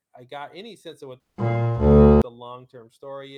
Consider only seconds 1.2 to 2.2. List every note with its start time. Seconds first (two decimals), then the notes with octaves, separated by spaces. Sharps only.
1.38 A#2
1.79 D2